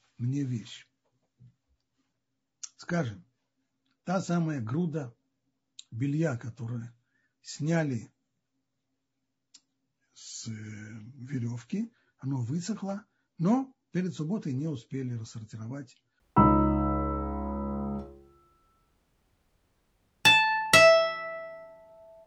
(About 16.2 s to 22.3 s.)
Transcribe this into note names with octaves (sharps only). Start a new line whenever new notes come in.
C#2 D#4 B5 E6
A5
E5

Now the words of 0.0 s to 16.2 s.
мне вещь. Скажем, та самая груда белья, которую сняли с э, веревки, оно высохло, но перед субботой не успели рассортировать,